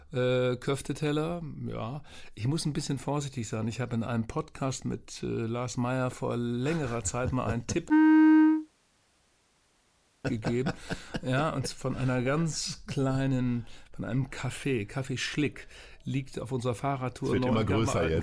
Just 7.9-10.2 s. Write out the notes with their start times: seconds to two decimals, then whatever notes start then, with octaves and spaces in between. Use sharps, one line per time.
7.91 D#4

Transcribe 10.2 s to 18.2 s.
gegeben. Ja, und von einer ganz kleinen, von einem Café, Café Schlick liegt auf unserer Fahrradtour. Wird immer größer jetzt.